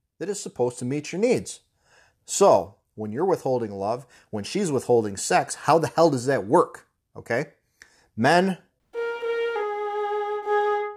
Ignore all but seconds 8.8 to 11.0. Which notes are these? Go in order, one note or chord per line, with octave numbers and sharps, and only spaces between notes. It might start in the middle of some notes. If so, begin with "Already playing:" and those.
A#4
A#4
G#4
G#4